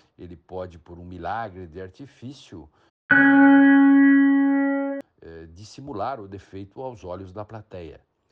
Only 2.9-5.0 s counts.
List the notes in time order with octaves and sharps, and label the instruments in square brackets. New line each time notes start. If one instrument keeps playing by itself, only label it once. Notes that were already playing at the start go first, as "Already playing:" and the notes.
[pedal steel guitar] C#4 F#6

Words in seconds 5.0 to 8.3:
eh, dissimular o defeito aos olhos da plateia.